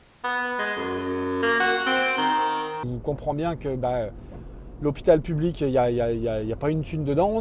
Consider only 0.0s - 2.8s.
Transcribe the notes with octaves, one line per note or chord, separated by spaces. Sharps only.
B3
G#3
F#2
A#3
F#4
C4
D#3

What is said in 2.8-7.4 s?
comprends bien que bah, l'hôpital public, il n'y a, pas une thune dedans.